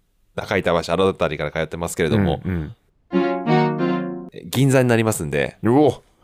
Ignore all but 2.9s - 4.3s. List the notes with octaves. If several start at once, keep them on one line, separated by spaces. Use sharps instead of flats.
F#3 C#4 F4
D#3 A#3 D#4 F#4
F#3 C4 F4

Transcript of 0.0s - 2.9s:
中板橋、あの辺りから通ってますけれども、うん